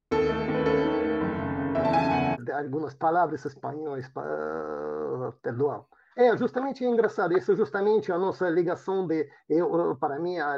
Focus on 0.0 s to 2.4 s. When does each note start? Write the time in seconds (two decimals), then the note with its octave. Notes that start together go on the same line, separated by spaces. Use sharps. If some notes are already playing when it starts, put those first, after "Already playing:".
0.11 D#2 A4
0.29 A3
0.48 D#2
0.54 B4
0.66 C#4 A4
0.83 D#3
1.02 A3
1.21 F#1
1.38 C#3
1.57 C#3
1.75 E2 E5
1.85 A5
1.93 C#3 G#5
2.11 E2 F#5